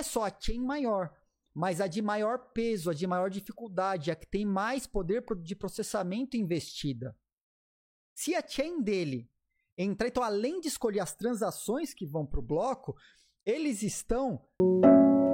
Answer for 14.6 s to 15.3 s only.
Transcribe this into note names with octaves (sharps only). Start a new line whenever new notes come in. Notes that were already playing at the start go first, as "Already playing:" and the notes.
Already playing: F#3
C#4 E5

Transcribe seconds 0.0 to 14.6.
só a chain maior, mas a de maior peso, a de maior dificuldade, a que tem mais poder de processamento investida. Se a chain dele entrar, então, além de escolher as transações que vão para o bloco, eles estão